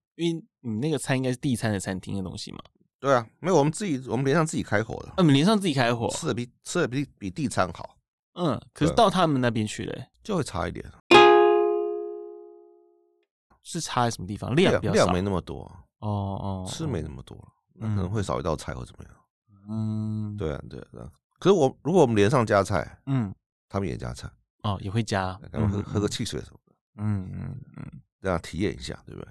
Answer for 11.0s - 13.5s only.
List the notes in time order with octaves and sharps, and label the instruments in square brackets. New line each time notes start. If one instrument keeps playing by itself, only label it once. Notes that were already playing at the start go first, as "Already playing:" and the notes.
[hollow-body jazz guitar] F4 G#4